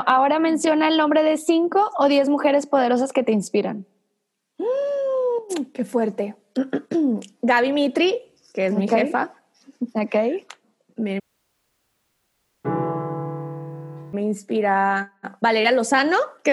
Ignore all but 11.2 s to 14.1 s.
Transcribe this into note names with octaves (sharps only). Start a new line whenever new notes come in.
D3 E3 F#3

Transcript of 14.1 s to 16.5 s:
me, inspira Valeria Lozano, que